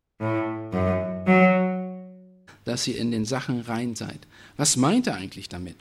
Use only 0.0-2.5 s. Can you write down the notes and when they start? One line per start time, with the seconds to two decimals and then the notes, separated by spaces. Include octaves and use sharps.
0.21 A2
0.73 F#2
1.27 F#3